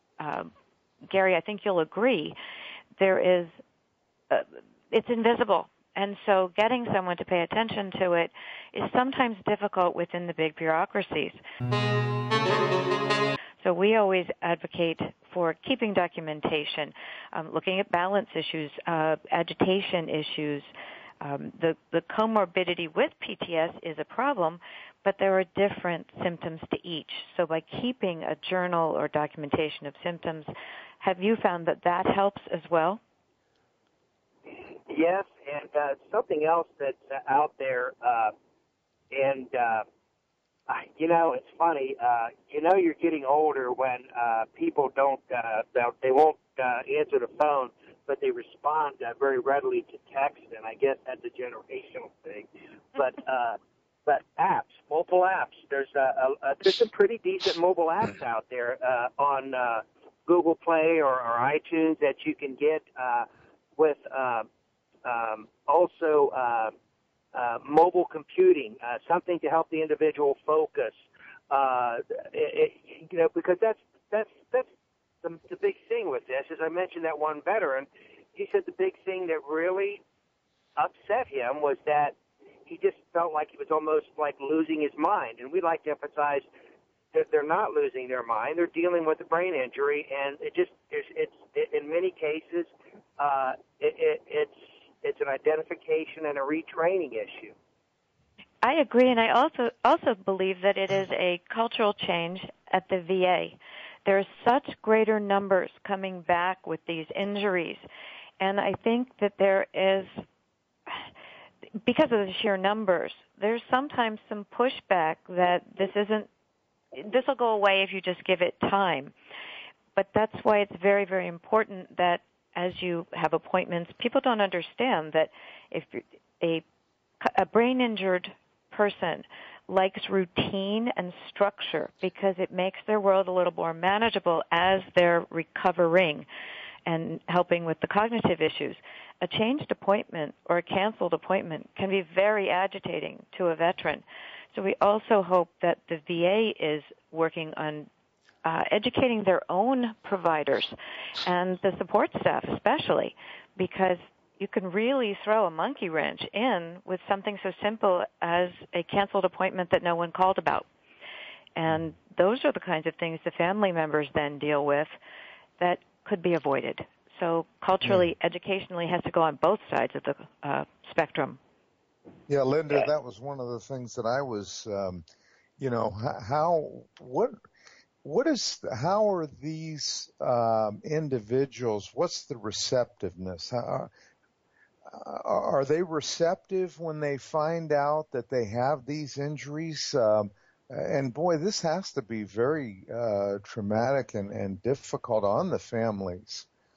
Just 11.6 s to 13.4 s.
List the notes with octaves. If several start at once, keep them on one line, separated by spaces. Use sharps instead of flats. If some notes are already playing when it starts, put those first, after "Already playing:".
Already playing: B2
G#3
C#3 A3
F#3
G#3
C#3
F#3
G#3
G#3